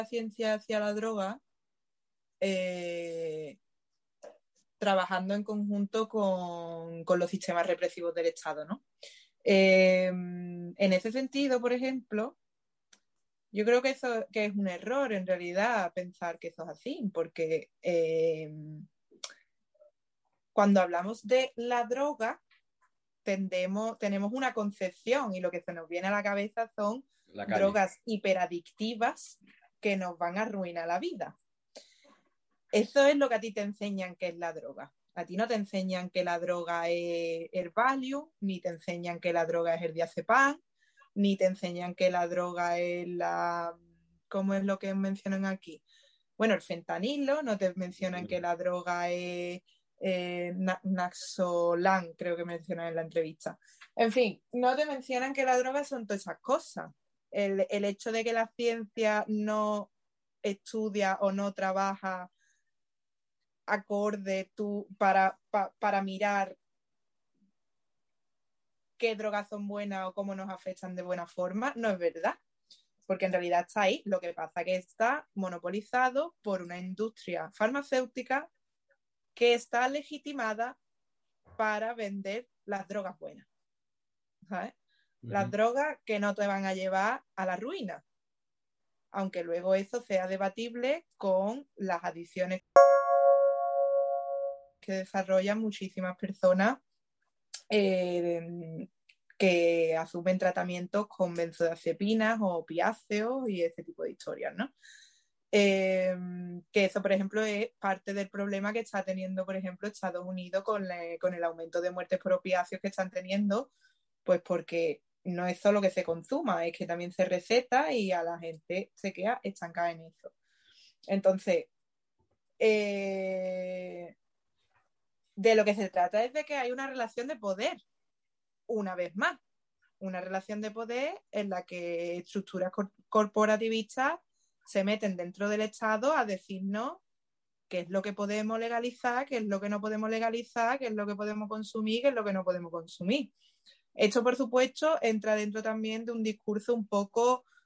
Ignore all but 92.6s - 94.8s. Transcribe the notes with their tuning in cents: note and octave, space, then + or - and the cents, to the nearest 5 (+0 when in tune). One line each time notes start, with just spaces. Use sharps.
C#5 +0 F5 +0